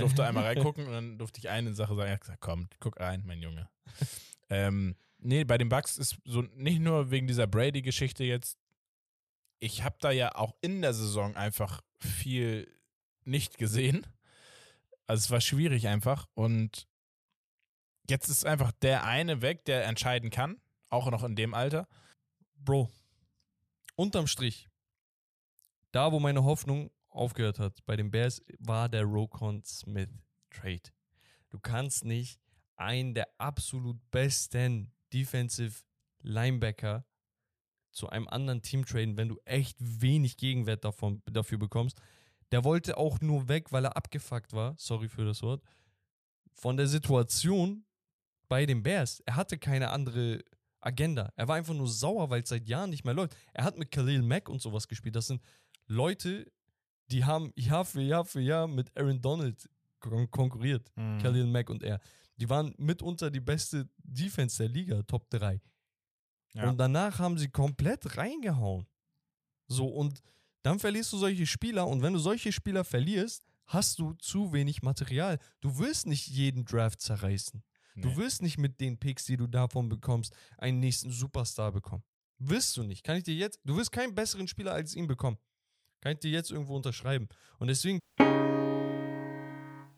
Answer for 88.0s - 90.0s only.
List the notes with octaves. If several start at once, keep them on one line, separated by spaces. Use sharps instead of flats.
C#3 C#4 D#4 G4 G#4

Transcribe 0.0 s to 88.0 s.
durfte einmal reingucken und dann durfte ich eine Sache sagen. Er hat gesagt, komm, guck rein, mein Junge. ähm, nee, bei den Bugs ist so nicht nur wegen dieser Brady-Geschichte jetzt. Ich habe da ja auch in der Saison einfach viel nicht gesehen. Also es war schwierig einfach und jetzt ist einfach der eine weg, der entscheiden kann, auch noch in dem Alter. Bro, unterm Strich, da wo meine Hoffnung aufgehört hat bei den Bears, war der Rokon Smith Trade. Du kannst nicht einen der absolut besten Defensive Linebacker zu einem anderen Team traden, wenn du echt wenig Gegenwert davon, dafür bekommst. Der wollte auch nur weg, weil er abgefuckt war, sorry für das Wort, von der Situation bei den Bears. Er hatte keine andere Agenda. Er war einfach nur sauer, weil es seit Jahren nicht mehr läuft. Er hat mit Khalil Mack und sowas gespielt. Das sind Leute, die haben Jahr für Jahr für Jahr mit Aaron Donald kon konkurriert. Mhm. Khalil Mack und er. Die waren mitunter die beste Defense der Liga, Top 3. Ja. Und danach haben sie komplett reingehauen. So, und dann verlierst du solche Spieler und wenn du solche Spieler verlierst, hast du zu wenig Material. Du wirst nicht jeden Draft zerreißen. Du Nee. wirst nicht mit den Picks, die du davon bekommst, einen nächsten Superstar bekommen. Wirst du nicht. Kann ich dir jetzt, du wirst keinen besseren Spieler als ihn bekommen. Kann ich dir jetzt irgendwo unterschreiben. Und deswegen